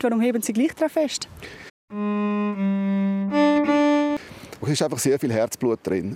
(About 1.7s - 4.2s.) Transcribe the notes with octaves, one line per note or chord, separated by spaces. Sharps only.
G#3
G3
D4
D4